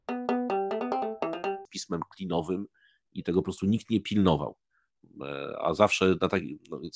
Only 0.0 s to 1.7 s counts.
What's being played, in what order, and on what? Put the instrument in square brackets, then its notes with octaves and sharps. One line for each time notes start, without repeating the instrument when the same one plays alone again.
[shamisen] B3
B3
G3
A3
B3
C4
A3
E3
F3
G3